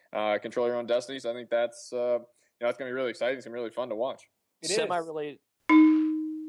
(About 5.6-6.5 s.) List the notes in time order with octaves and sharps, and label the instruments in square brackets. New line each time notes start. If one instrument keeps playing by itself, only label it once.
[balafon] D#4